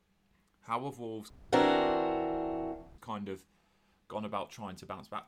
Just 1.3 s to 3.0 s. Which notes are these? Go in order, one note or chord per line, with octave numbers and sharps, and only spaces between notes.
E3 C4 D4 F#4 A#4